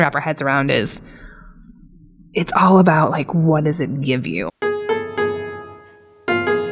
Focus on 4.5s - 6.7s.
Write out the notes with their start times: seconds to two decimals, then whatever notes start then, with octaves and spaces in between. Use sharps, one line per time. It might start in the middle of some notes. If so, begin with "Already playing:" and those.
4.62 G#4
4.89 A4
5.18 G#4
6.28 F4
6.47 G#4